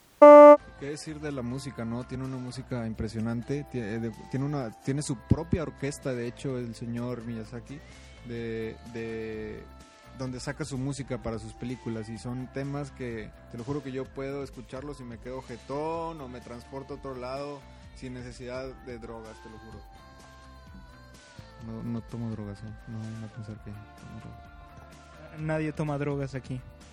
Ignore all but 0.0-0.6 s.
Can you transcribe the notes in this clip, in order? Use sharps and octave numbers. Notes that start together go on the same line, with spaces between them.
D4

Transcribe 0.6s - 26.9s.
¿Qué decir de la música, no? Tiene una música impresionante. Tiene, de- tiene, una, tiene su propia orquesta, de hecho, el señor Miyazaki, de, de donde saca su música para sus películas. Y son temas que, te lo juro que yo puedo escucharlos y me quedo jetón o me transporto a otro lado sin necesidad de drogas, te lo juro. No, no tomo drogas, ¿eh? No van a pensar que tomo drogas. Nadie toma drogas aquí.